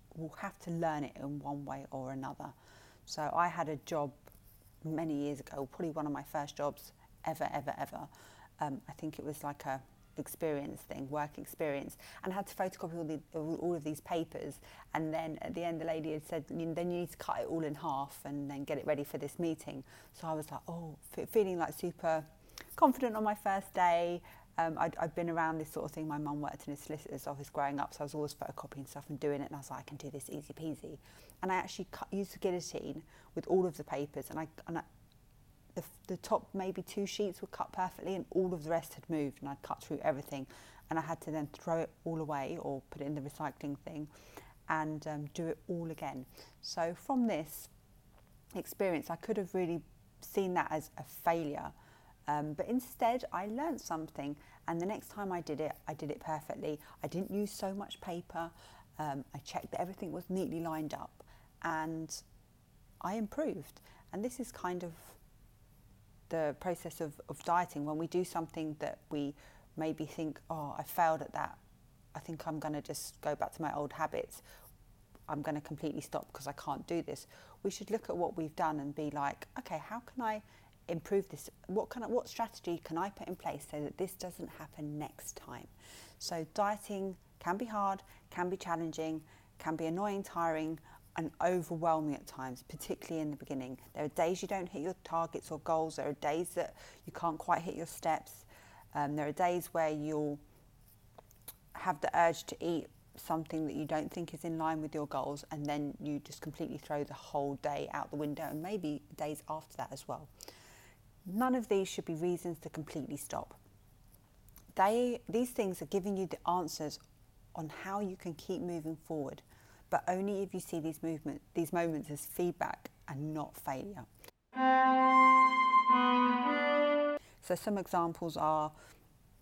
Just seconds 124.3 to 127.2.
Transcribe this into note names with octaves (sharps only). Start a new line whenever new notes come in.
C4
C6
B3
D4